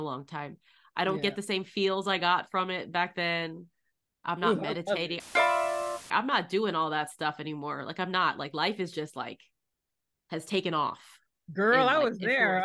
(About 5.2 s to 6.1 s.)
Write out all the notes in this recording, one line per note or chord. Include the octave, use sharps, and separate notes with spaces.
F4 D5 E5 B5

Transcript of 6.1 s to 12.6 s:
I'm not doing all that stuff anymore. Like I'm not. Like life is just like has taken off. Girl, and, I was there.